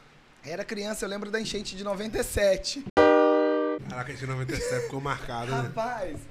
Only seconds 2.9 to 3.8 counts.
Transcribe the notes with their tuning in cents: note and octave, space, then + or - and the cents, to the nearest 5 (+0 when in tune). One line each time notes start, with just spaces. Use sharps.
D#4 -35 G4 +0 A#4 +40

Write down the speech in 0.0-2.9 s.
Era criança, eu lembro da enchente de 97.